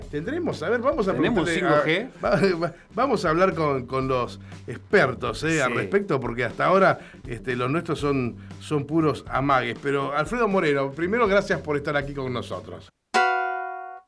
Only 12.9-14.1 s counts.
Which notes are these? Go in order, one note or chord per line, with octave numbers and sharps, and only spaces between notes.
F#4 B4 F5 B5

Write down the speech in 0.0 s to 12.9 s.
Tendremos, a ver, vamos a ¿Tenemos preguntarle a- 5G? va- va- vamos a hablar con, con los expertos eh, al respecto, porque hasta ahora este, los nuestros son, son puros amagues. Pero Alfredo Moreno, primero gracias por estar aquí con nosotros.